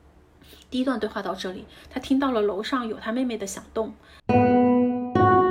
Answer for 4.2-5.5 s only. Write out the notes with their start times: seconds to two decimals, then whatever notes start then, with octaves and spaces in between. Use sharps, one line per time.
4.29 B3
5.15 F#4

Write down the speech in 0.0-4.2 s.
第一段对话到这里，他听到了楼上有他妹妹的响动，